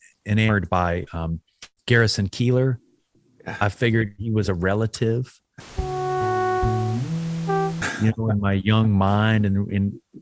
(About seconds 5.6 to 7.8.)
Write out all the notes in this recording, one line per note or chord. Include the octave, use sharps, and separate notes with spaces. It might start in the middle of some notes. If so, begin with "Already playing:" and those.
C#3 F#4
A2
A2
E3
G4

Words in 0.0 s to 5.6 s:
enamored by um, Garrison Keillor. I figured he was a relative,